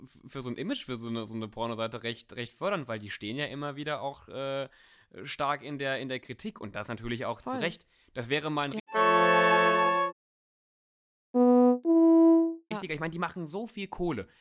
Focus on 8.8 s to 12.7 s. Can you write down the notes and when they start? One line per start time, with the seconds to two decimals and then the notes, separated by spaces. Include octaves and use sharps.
8.95 F3 A3 C#5 A5
11.35 B3
11.86 E4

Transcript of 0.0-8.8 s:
für so ein Image, für so eine, so eine Pornoseite recht, recht fördernd, weil die stehen ja immer wieder auch äh, stark in der, in der Kritik und das natürlich auch Voll. zu Recht. Das wäre mal ein Ja.